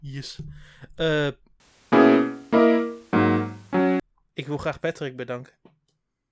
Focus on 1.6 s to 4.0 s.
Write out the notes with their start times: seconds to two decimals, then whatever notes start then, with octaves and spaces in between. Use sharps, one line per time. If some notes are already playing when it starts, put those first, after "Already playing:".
1.92 B2 A#3 C#4 E4 G#4
2.52 A#3 E4 A#4 D#5
3.13 G#2 F#3 A#3
3.73 F#3 C#4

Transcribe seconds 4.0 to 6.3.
ik wil graag Patrick bedanken.